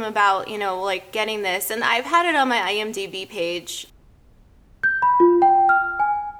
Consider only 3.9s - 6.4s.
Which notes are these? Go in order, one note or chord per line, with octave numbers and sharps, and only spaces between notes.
G6
B5
F4
G5
F6
G#5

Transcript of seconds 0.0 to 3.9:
about, you know, like getting this, and I've had it on my IMDb page.